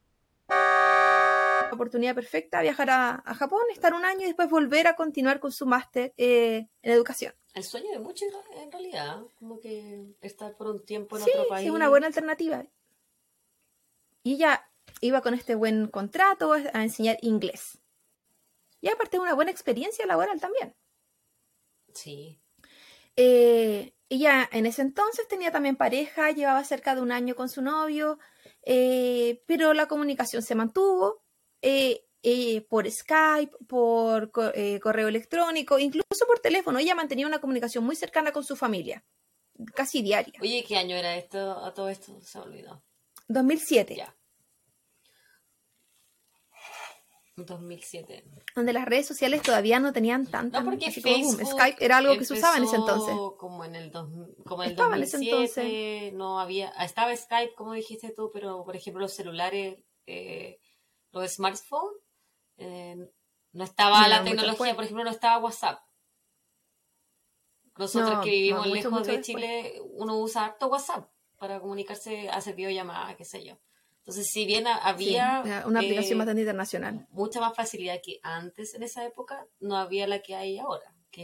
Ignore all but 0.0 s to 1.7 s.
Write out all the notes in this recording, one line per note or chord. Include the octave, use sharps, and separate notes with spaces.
G4 C#5 D#5 F#5 G5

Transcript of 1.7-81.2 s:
oportunidad perfecta viajar a, a Japón, estar un año y después volver a continuar con su máster eh, en educación. El sueño de muchos en realidad, como que estar por un tiempo en Sí, otro sí, país. es una buena alternativa. Y ella iba con este buen contrato a enseñar inglés. Y aparte una buena experiencia laboral también. Sí. Eh, ella en ese entonces tenía también pareja, llevaba cerca de un año con su novio, eh, pero la comunicación se mantuvo eh, eh, por Skype, por co- correo electrónico, incluso por teléfono. Ella mantenía una comunicación muy cercana con su familia, casi diaria. Oye, ¿qué año era esto? A todo esto se me olvidó. 2007. Ya. 2007. donde las redes sociales todavía no tenían tanta No, porque. Facebook Skype era algo que se usaba en ese entonces. Como en el, dos, como en el Estaba en ese 2007, no había, estaba Skype, como dijiste tú, pero por ejemplo los celulares, eh, los smartphones, eh, no estaba No, la tecnología, por ejemplo, no estaba WhatsApp. Nosotros No, que vivimos no, mucho, lejos mucho de después. Chile, uno usa harto WhatsApp para comunicarse, hacer videollamadas, qué sé yo. Entonces, si bien Sí, había una aplicación eh, bastante internacional. mucha más facilidad que antes en esa época, no había la que hay ahora, que